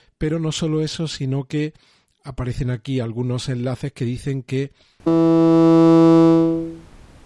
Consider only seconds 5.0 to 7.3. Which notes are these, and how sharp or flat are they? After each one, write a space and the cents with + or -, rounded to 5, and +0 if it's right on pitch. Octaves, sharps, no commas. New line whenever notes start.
E3 -5